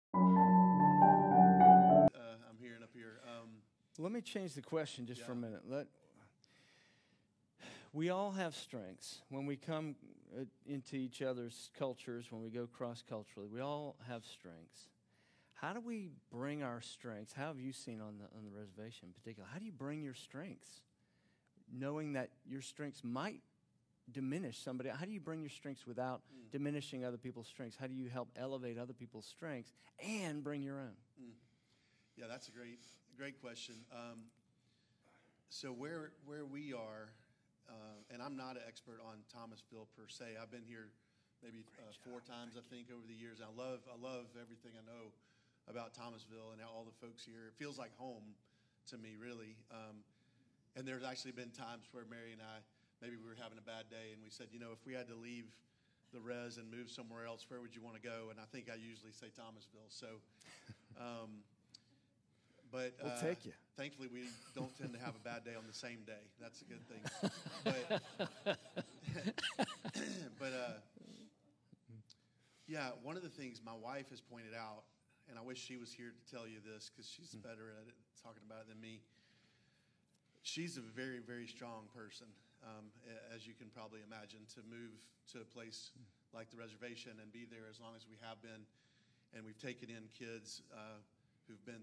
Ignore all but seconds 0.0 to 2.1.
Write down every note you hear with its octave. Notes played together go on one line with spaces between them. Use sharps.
F#2 B5
A5
F#2
D3
A5
G3 G5
F#2 F#5
F#2 F#5
D3 E5